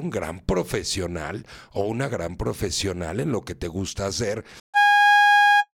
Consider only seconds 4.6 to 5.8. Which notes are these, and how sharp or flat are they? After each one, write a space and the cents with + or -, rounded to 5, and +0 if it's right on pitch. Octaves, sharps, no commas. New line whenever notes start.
G#5 -20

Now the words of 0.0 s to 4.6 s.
un gran profesional o una gran profesional en lo que te gusta hacer